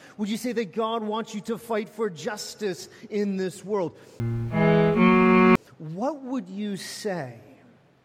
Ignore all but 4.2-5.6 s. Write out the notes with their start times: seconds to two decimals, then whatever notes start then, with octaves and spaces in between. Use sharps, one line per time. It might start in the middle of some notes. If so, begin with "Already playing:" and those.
Already playing: A#2
4.53 E3 G#3
4.98 F#3 A#3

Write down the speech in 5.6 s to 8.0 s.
What would you say?